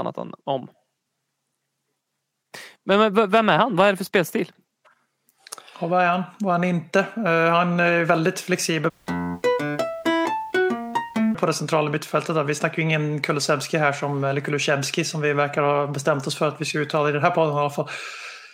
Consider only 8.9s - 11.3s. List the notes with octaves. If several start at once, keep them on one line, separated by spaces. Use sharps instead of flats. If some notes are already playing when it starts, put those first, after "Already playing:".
F2
B4
D3
E5
E4
A5
F#4
A#3
A#5
A3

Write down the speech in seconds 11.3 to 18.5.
på det centrala mittfältet. Vi snackar ju ingen Kulusevski här, som, eller Kulusevski som vi verkar ha bestämt oss för att vi ska uttala i den här podden i alla fall.